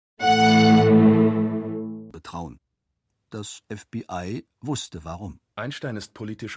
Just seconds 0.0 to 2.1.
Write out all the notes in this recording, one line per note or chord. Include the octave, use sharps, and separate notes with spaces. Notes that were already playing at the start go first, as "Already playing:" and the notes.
A2 E3 A3 F#5